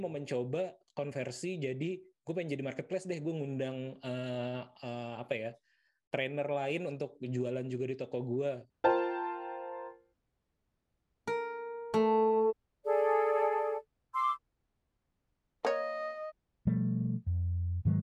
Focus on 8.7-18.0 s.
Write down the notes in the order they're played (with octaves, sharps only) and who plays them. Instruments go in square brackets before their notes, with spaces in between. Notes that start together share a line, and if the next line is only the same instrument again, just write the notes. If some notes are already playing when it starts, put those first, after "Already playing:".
[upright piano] F4 A#4 C5 G5 A5
[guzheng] A#4
A3
[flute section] G#4 A4 D5
C6 D6 E6
[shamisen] A#3 C#5 [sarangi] D#5
[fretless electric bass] B2 F3 G3 A3
F2
G#2 D#3 F#3 G#3